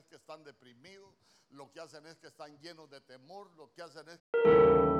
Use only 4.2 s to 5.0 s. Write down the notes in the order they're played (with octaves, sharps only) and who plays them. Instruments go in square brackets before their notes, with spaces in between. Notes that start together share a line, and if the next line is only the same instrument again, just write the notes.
[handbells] A#4
[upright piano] D#2 C#3 E3 G3 [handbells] A4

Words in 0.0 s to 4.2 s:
que están deprimidos, lo que hacen es que están llenos de temor, lo que hacen es